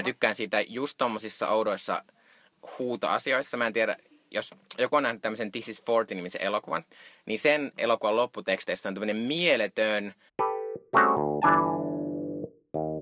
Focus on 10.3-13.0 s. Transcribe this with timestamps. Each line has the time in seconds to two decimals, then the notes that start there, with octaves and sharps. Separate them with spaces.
10.39 G4 A4 B4
10.93 G3 A3 C4 C#4 F#4 G#4
11.17 D2
11.42 G1 E3 D4 G#5 A5
12.74 D#2